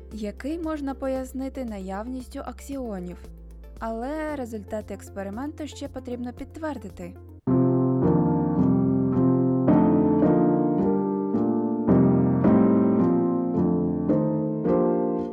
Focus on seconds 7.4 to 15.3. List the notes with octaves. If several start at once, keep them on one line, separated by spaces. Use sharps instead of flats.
C3 F3 C4
F2 D#3 A#3 D4
F2 C3 G3
C3 F3 C4
F2 D3 A3 D#4
D3 F3 A#3 D#4
G3 D4 G4 A#4
A#2 A3 D4
F2 C3 G3 A#3 D#4
A2 G3 C4 D#4 G4
A#2 F3 C4
F2 D3 A3
D#3 A3 D#4 A4 C5
F3 A#3 D4 G4 C5